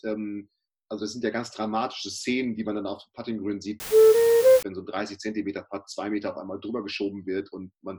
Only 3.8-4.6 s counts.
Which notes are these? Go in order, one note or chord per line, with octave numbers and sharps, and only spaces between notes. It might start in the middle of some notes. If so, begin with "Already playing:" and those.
A4
A#4
C5